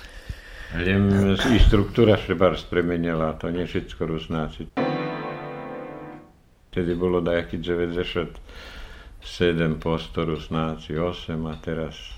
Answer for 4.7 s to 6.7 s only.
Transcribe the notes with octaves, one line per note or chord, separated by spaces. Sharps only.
D3 D#3 F3 A3 B3 C4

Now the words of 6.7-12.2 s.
Tedy bolo nejaký 97 posto Rusnáci, 8 a teraz...